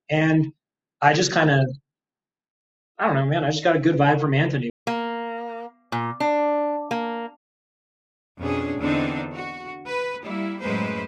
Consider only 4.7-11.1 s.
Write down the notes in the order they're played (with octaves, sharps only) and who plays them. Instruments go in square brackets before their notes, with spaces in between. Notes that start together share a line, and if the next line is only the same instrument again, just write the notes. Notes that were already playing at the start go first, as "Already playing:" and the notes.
[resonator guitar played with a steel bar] A#3
A#2
D4
A#3
[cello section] F2 B2 C#4 D4 G#4
E2 D3 C4 D4 D#4
F#4
B4
G3 A#3 E4
F#2 A2 G#3 A#3 B4 C5